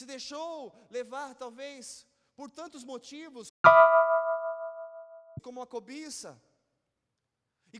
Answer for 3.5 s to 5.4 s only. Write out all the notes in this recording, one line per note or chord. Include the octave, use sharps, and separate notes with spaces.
E5 B5 D6 D#6 F6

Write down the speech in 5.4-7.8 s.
como a cobiça. E